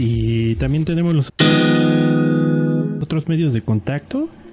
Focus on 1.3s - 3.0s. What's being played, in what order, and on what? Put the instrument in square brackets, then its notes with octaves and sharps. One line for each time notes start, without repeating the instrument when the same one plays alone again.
[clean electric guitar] D#3 F3 G#3 B3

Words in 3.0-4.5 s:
otros medios de contacto.